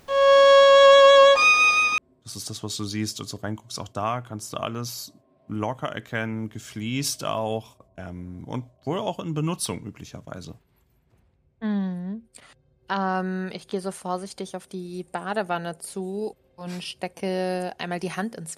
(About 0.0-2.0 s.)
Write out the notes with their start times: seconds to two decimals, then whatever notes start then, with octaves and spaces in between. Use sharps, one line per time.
0.12 C#5
1.38 D#6